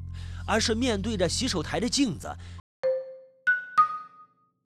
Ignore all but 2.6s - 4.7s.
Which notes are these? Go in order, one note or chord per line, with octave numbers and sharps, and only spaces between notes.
C5
F#6
D#6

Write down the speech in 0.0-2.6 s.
而是面对着洗手台的镜子，